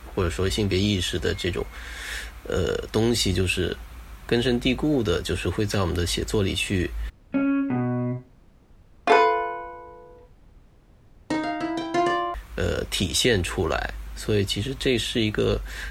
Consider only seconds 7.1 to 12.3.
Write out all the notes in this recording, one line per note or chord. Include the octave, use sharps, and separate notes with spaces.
C#4
B2
F4 A4 B4
D#4
F5
E4
G5
F4
D5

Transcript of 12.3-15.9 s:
呃体现出来。所以其实这是一个